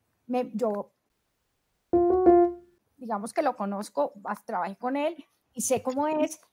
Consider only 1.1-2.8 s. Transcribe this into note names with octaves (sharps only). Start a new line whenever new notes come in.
F4
F#4
F4